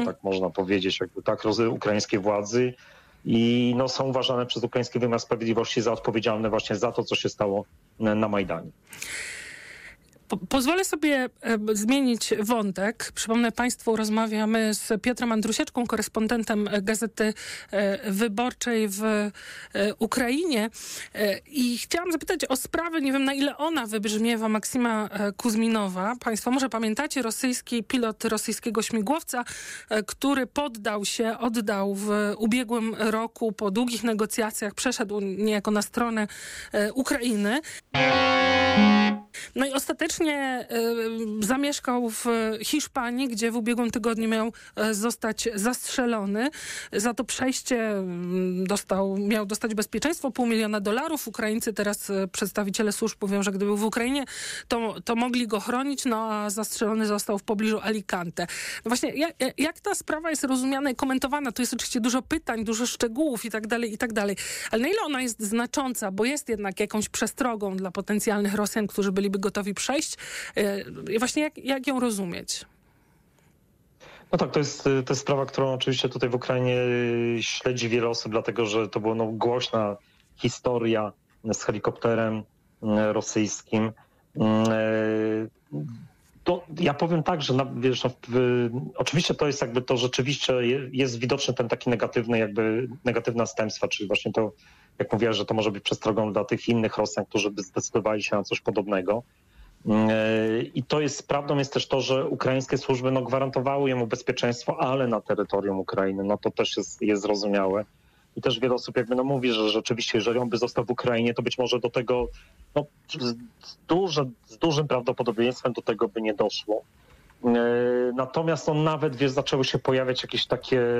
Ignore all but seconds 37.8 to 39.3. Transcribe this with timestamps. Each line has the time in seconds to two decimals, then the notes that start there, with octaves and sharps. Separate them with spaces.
37.95 C#3 C4
38.12 C#4 F#4
38.77 G#3